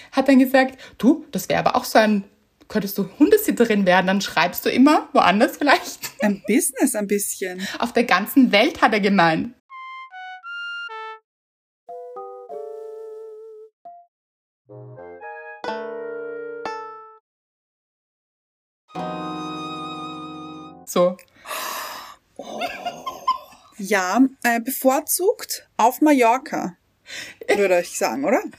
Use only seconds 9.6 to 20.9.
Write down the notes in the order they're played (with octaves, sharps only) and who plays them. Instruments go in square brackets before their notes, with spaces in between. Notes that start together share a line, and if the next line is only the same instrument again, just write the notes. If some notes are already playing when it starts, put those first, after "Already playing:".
[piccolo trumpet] C6
F#5
F6
A4
[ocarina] B4 [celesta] F5
[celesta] G4 G5 D#6
[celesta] G#4 D5 F5 [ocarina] A4
[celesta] F5
[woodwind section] G#2 B2
F2 C5
A#4 D#5 G#5
[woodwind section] D3 A#4 [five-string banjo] A3 B4
[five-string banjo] A4
[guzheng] F2 D#4 [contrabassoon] D#3 [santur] B3 C4 F#4 [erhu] D#6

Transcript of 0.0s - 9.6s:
hat dann gesagt, du, das wäre aber auch so ein, könntest du Hundesitterin werden, dann schreibst du immer woanders vielleicht. Ein Business ein bisschen. Auf der ganzen Welt hat er gemeint.